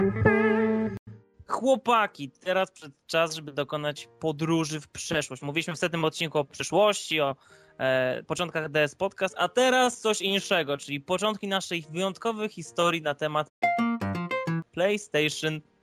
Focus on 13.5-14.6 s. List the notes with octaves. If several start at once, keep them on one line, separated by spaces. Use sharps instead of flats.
F5
A#3
G2
F3
C5
E3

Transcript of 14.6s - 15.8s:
PlayStation